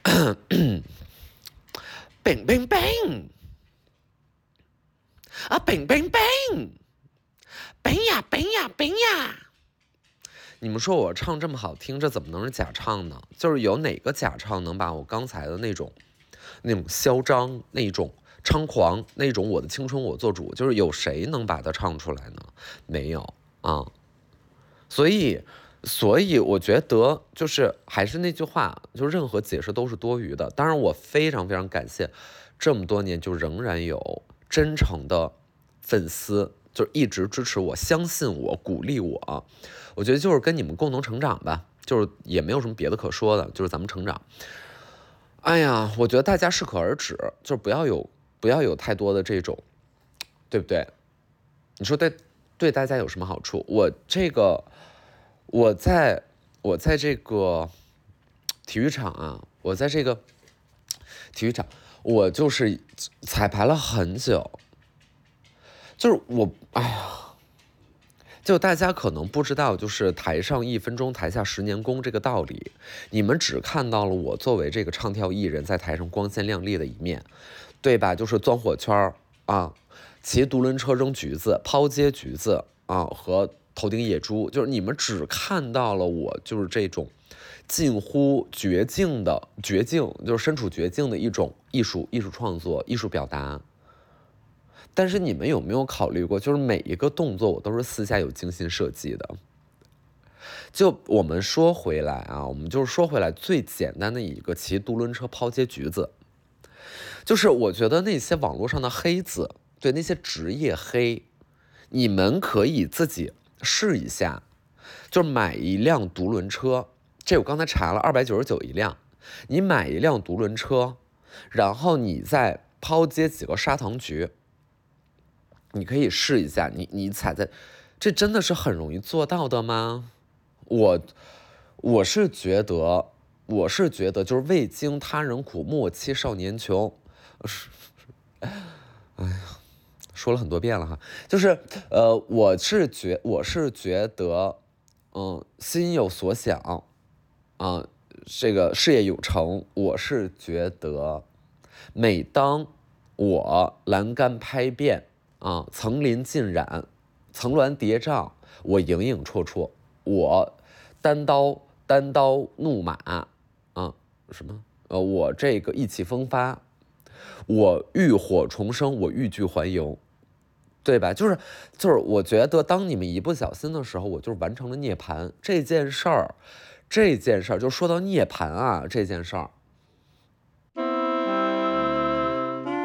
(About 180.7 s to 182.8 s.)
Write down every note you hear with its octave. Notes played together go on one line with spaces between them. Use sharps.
B3 C4 E4
G3
D2
C3
D4 F4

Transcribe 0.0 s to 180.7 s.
冰冰冰啊，冰冰冰，冰呀冰呀冰呀！你们说我唱这么好听，这怎么能是假唱呢？就是有哪个假唱能把我刚才的那种、那种嚣张、那种猖狂、那种我的青春我做主，就是有谁能把它唱出来呢？没有啊。所以，所以我觉得就是还是那句话，就任何解释都是多余的。当然，我非常非常感谢这么多年就仍然有真诚的粉丝。就一直支持我，相信我，鼓励我。我觉得就是跟你们共同成长吧，就是也没有什么别的可说的，就是咱们成长。哎呀，我觉得大家适可而止，就是不要有不要有太多的这种，对不对？你说对对大家有什么好处？我这个我在我在这个体育场啊，我在这个体育场，我就是彩排了很久。就是我，哎呀，就大家可能不知道，就是台上一分钟，台下十年功这个道理。你们只看到了我作为这个唱跳艺人，在台上光鲜亮丽的一面，对吧？就是钻火圈儿啊，骑独轮车扔橘子、抛接橘子啊，和头顶野猪。就是你们只看到了我，就是这种近乎绝境的绝境，就是身处绝境的一种艺术、艺术创作、艺术表达。但是你们有没有考虑过，就是每一个动作我都是私下有精心设计的。就我们说回来啊，我们就是说回来最简单的一个骑独轮车抛接橘子，就是我觉得那些网络上的黑子，对那些职业黑，你们可以自己试一下，就是买一辆独轮车，这我刚才查了，二百九十九一辆，你买一辆独轮车，然后你再抛接几个砂糖橘。你可以试一下，你你踩在，这真的是很容易做到的吗？我我是觉得，我是觉得就是未经他人苦，莫欺少年穷。是，哎呀，说了很多遍了哈，就是呃，我是觉我是觉得，嗯，心有所想，啊，这个事业有成，我是觉得，每当我栏杆拍遍。啊，层林尽染，层峦叠嶂，我影影绰绰，我单刀单刀怒马啊，什么？呃，我这个意气风发，我浴火重生，我欲拒还迎，对吧？就是就是，我觉得当你们一不小心的时候，我就完成了涅槃这件事儿，这件事儿就说到涅槃啊，这件事儿，